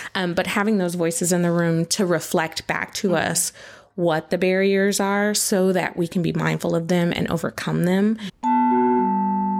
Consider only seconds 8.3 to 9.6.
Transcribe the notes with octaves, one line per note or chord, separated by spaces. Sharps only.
B3 A5
F#4
G3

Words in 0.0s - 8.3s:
Um, but having those voices in the room to reflect back to us what the barriers are so that we can be mindful of them and overcome them